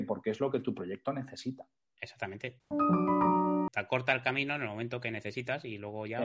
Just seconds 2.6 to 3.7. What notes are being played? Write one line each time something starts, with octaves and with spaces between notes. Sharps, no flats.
D4
D#6
F#3 D6
D4 B5
F#3 A#5 D6
D4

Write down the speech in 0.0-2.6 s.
Porque es lo que tu proyecto necesita. Exactamente.